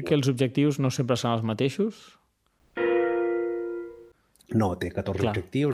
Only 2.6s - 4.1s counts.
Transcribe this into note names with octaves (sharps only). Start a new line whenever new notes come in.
F4 A#4 B4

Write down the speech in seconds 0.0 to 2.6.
que els objectius no sempre són els mateixos.